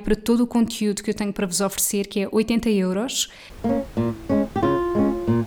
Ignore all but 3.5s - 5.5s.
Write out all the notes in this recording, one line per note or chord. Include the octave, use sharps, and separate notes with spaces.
A#3 C#4
A#2
G#3 C#4
G4
C#3 F4
G#3 C#4
A#2